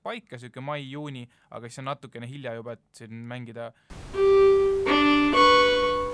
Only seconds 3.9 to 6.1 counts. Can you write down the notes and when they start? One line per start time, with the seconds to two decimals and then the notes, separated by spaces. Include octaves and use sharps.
4.14 G4
4.86 D4
5.34 B4 C#6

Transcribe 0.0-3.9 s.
paika, niisugune mai-juuni, aga siis on natukene hilja juba, et siin mängida